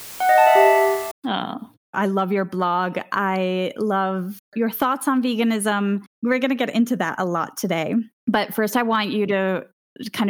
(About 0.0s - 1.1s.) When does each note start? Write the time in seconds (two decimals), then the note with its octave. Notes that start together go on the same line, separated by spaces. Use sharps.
0.20 F#5
0.29 D#5
0.38 A5
0.47 E5
0.55 G4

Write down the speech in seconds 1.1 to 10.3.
Oh, I love your blog. I love your thoughts on veganism. We're going to get into that a lot today. But first, I want you to kind